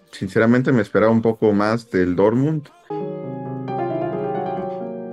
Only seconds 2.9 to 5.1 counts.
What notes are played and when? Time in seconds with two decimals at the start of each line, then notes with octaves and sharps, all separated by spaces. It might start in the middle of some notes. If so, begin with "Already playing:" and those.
Already playing: D#3 G#4 G#5
3.00 F#3
3.23 C3
3.45 C3
3.68 F#3 G4 G5
3.78 F4 F5
3.90 D#3 E4 E5
4.01 F4 F5
4.13 F#3 G#4 G#5
4.24 G4 G5
4.35 F#3 F#4 F#5
4.46 G4 G5
4.57 F#3 G4 G5
4.80 A#3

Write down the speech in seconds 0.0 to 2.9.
sinceramente me esperaba un poco más del Dortmund,